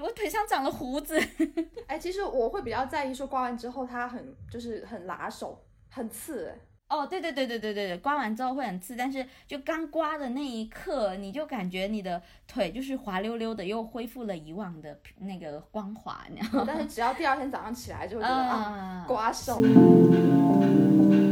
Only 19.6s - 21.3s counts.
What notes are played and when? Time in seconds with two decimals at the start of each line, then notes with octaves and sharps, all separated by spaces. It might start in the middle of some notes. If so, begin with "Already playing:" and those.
Already playing: C3 A3
19.76 F3
19.99 E3
20.25 C#3
20.50 G3
20.73 D#3
20.99 G3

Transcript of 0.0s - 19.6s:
我腿上长了胡子。哎，其实我会比较在意说刮完之后它很就是很拉手，很刺。哎哦，对对对对对对对，刮完之后会很刺，但是就刚刮的那一刻，你就感觉你的腿就是滑溜溜的，又恢复了以往的那个光滑，你知道吗？但是只要第二天早上起来就会觉得、啊，刮手。